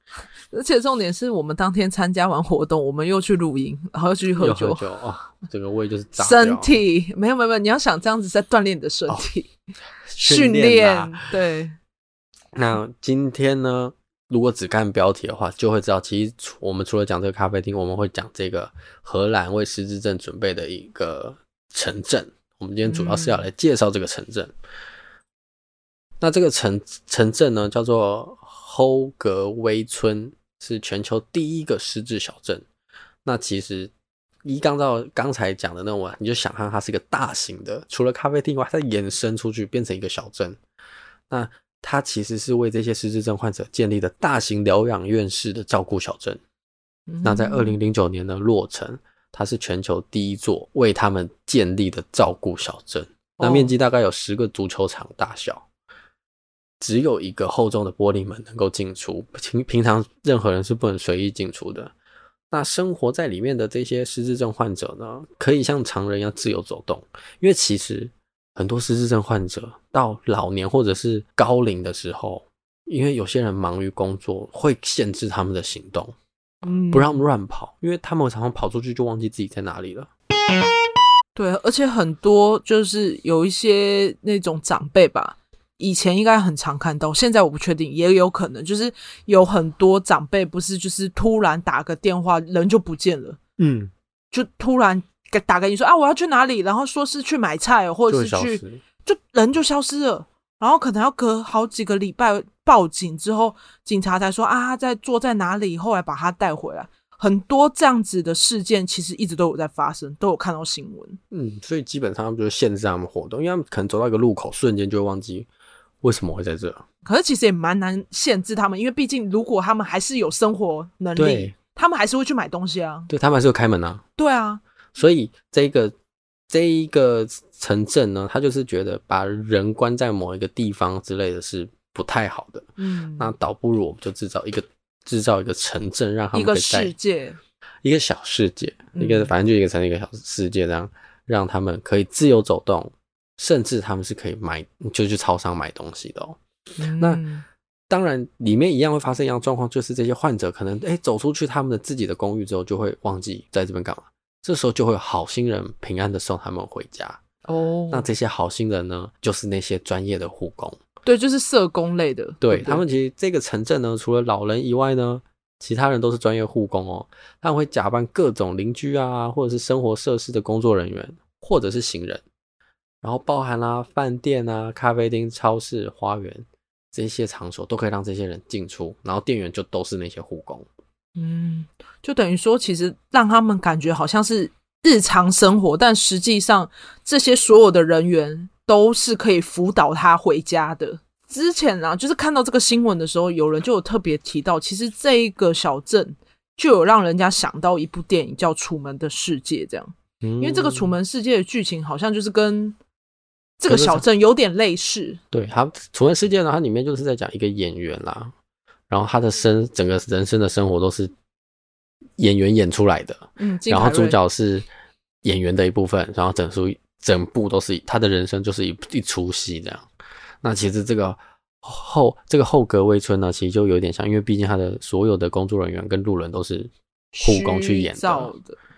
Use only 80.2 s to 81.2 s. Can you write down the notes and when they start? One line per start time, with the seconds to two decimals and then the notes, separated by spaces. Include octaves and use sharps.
80.31 G#4
80.49 F#3
80.61 A#4
80.96 B5